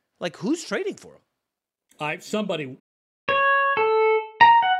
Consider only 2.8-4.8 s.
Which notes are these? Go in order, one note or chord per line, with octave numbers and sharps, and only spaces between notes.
C#5
A4
A#5
F#5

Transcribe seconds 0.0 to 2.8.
Like, who's trading for him? I somebody